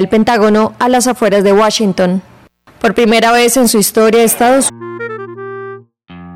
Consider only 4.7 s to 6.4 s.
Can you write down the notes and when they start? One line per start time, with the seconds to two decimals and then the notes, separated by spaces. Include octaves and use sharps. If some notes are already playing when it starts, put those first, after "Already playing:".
Already playing: A#2
4.81 F4
4.99 A#4
5.09 A4
5.18 G4
5.27 F4
5.36 G4
6.10 F2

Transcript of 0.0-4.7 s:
el Pentágono a las afueras de Washington. Por primera vez en su historia, Estados